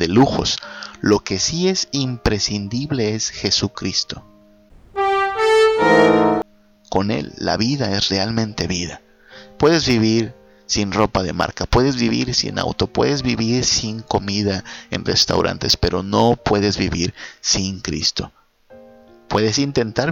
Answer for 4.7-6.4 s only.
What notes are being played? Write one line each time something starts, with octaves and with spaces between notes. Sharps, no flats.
G4
A4
G#2 E3 A3 A#4